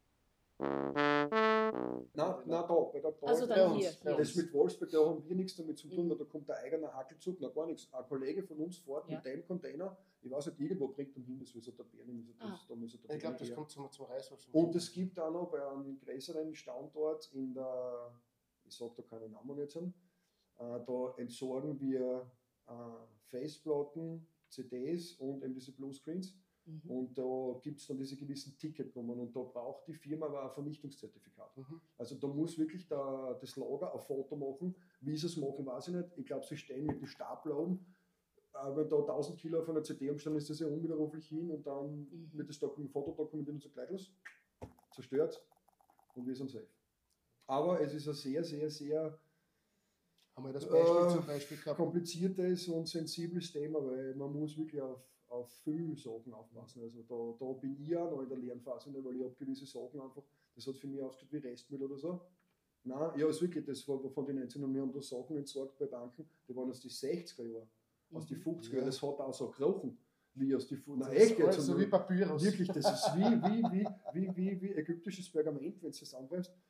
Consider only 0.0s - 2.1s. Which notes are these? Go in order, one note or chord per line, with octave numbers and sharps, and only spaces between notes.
C#2
D3
A3
B1